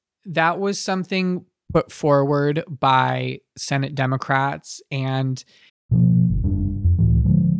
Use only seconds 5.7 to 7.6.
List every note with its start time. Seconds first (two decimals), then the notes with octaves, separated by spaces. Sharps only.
5.91 B2 F3 A#3
6.30 G1
6.44 F1 G2 G3 D4
6.84 F2
6.99 C#2 A2 E3
7.25 D3 F3 G#3